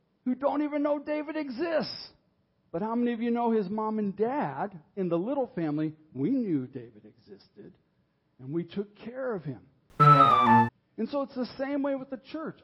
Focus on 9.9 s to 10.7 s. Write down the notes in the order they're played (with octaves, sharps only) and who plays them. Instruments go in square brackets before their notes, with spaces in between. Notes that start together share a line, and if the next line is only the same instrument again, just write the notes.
[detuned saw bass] D3 [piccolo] E6
[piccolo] E6
[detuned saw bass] C#3
[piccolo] D#6
[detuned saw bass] A#2
[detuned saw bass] B2 [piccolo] D6
[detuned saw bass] A#2 [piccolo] A5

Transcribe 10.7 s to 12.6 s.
And so it's the same way with the church.